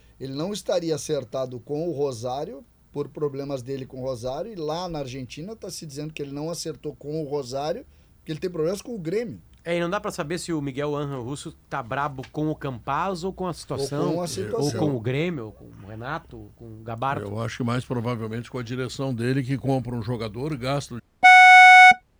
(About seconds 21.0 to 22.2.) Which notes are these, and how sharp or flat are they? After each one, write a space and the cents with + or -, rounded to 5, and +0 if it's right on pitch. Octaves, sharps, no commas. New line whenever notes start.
F#5 -5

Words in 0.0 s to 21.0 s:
ele não estaria acertado com o Rosário por problemas dele com o Rosário, e lá na Argentina está se dizendo que ele não acertou com o Rosário, que ele tem problemas com o Grêmio. É, e não dá pra saber se o Miguel Angel Russo tá brabo com o Campaz ou com a situação, Ou com a situação. ou com o Grêmio, ou com o Renato, ou com o Gabardo. Eu acho que mais provavelmente com a direção dele que compra um jogador, gasta o